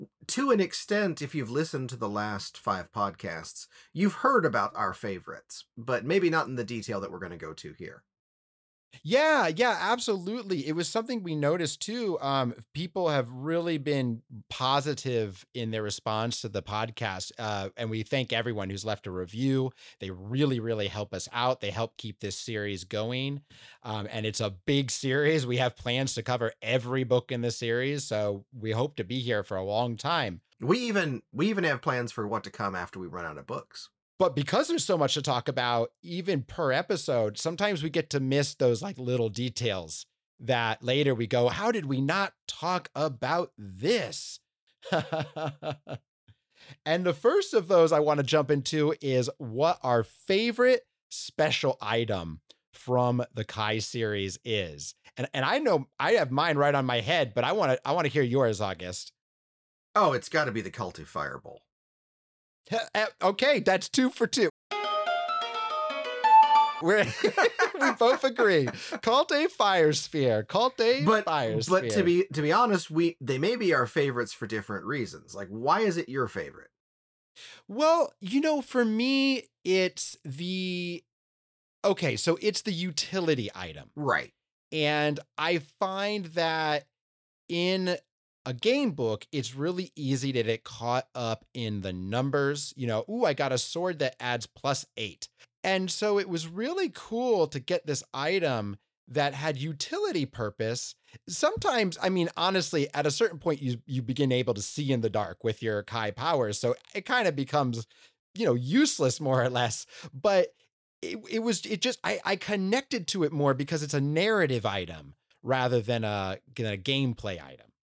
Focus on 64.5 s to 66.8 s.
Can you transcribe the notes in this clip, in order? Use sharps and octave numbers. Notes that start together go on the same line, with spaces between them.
G#4
D#5
F5
E6
A#4
A4
D#5
C#4
B4
A5
D5
D6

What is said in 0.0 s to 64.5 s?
to an extent, if you've listened to the last five podcasts, you've heard about our favorites, but maybe not in the detail that we're going to go to here. Yeah, yeah, absolutely. It was something we noticed too. Um, people have really been positive in their response to the podcast, uh, and we thank everyone who's left a review. They really, really help us out. They help keep this series going, um, and it's a big series. We have plans to cover every book in the series, so we hope to be here for a long time. We even we even have plans for what to come after we run out of books. But because there's so much to talk about, even per episode, sometimes we get to miss those like little details that later we go, how did we not talk about this? and the first of those I want to jump into is what our favorite special item from the Kai series is. And and I know I have mine right on my head, but I want to I want to hear yours, August. Oh, it's got to be the Kalte Fireball. Eh, Okay, that's two for two.